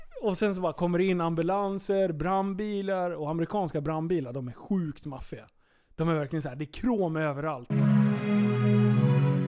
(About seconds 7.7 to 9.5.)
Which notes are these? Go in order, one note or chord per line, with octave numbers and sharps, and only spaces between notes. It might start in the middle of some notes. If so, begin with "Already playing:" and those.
Already playing: C#3 E3 G#3
B2 G#3 G#4
B2 G#3 G#4
C#3 F#3 B4